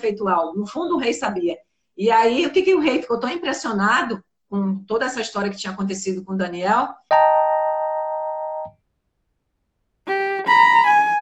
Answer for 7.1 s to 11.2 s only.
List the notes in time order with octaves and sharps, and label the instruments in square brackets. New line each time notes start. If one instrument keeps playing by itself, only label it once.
[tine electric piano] D#5 G5 A5 A#5
[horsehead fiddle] G4
A#5 B5
G#5